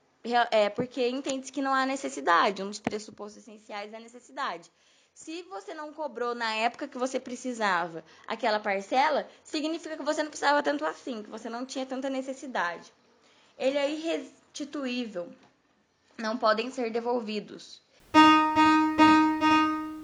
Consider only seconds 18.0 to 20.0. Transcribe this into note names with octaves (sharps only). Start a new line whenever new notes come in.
D#4
D#4
D#4
D#4